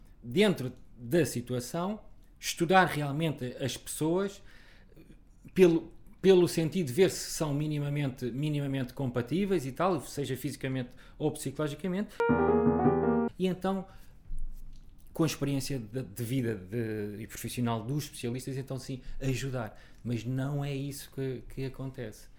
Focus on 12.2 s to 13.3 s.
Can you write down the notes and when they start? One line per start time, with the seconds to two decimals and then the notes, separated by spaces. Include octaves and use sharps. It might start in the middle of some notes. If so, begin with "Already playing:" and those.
Already playing: A#4
12.29 E2
12.39 G4
12.47 A#3 G#4
12.66 E2
12.79 F#4
12.84 E2 G4
13.03 A#3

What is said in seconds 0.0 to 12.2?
dentro da situação, estudar realmente as pessoas pelo, pelo sentido de ver se são minimamente, minimamente compatíveis e tal, seja fisicamente ou psicologicamente,